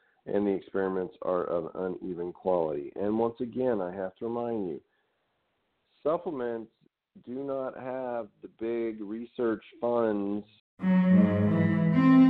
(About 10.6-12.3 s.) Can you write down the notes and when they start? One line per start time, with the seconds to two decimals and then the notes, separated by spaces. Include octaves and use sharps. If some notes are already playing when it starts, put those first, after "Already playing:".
10.83 F#3
11.16 G#2
11.51 E3
11.93 C4